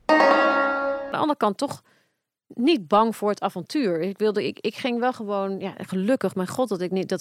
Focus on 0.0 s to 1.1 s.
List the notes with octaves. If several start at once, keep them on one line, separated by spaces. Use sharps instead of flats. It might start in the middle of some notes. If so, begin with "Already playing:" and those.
D#4
C#4
C#4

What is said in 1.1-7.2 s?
aan de andere kant toch niet bang voor het avontuur. Ik wilde, ik, ik ging wel gewoon, ja, gelukkig, mijn god, dat ik niet, dat